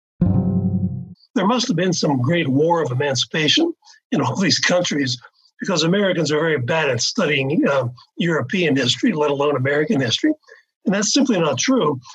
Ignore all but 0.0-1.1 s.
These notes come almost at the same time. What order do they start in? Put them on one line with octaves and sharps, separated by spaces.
F3 G2 F#3 C3